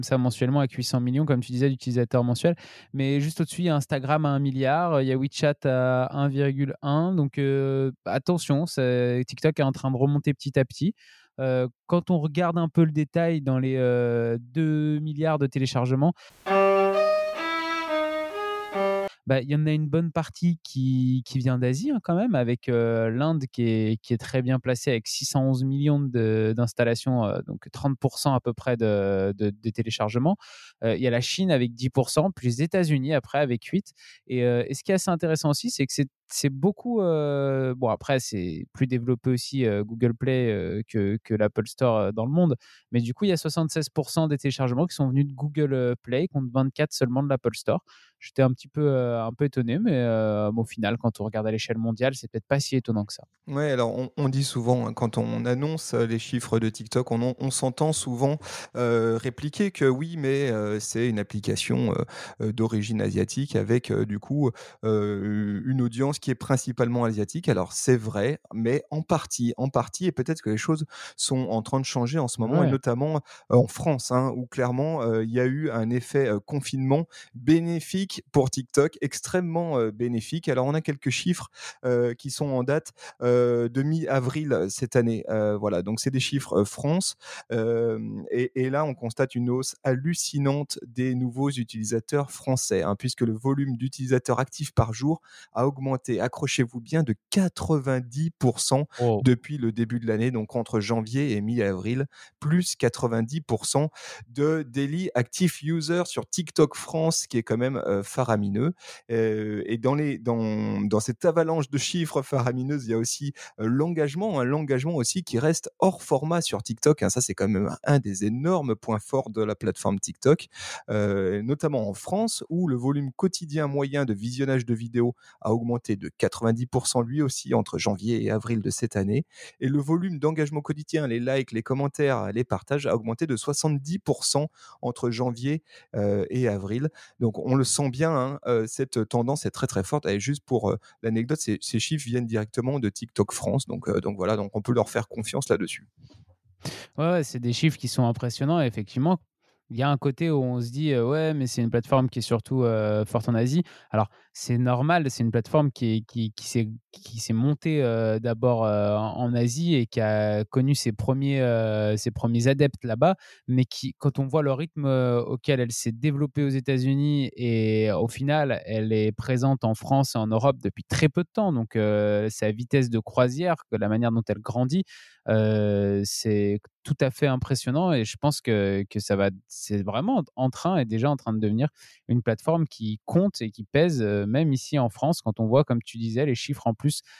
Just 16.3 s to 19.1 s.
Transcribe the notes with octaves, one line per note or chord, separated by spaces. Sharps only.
G3
D#5
E4
D#4
G#4
G3